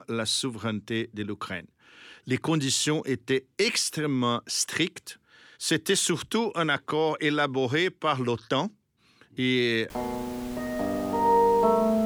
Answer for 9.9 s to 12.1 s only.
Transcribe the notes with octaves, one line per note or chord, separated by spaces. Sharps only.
B2
D#5
G2
A#4
A3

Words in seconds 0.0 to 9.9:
la souveraineté de l'Ukraine. Les conditions étaient extrêmement strictes. C'était surtout un accord élaboré par l'OTAN et,